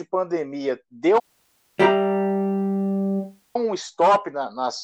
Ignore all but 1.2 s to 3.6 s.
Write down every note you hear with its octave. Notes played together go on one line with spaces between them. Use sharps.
G3 G4 E5 A#5